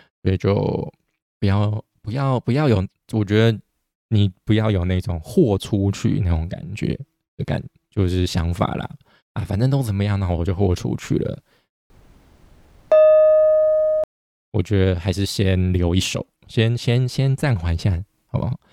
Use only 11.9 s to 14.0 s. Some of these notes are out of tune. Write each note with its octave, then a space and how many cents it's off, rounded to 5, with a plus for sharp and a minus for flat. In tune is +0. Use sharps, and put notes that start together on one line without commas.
D#5 -5